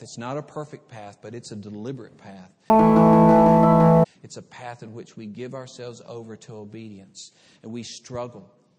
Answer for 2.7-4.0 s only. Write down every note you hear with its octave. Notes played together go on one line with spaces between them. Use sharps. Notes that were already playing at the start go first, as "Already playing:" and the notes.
Already playing: A3
E3
E3
E3
E3
E3
E4
E3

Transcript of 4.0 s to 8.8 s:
It's a path in which we give ourselves over to obedience and we struggle